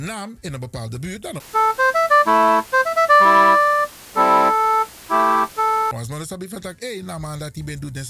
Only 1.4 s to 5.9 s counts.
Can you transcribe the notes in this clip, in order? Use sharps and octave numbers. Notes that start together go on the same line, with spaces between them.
A4
C5
E5
D5
A3 E4
C5
E5
E5
D5
G3 E4
G3 C4 E4 A4
A3 E4 G4
A4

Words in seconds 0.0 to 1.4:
naam in een bepaalde buurt. Dan